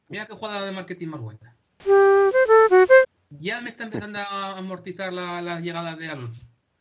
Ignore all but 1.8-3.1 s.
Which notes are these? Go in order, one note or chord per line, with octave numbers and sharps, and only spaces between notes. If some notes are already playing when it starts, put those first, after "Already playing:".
G4
C5
A4
F#4
C5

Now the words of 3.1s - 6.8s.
Ya me está empezando a amortizar la, llegada de Alonso.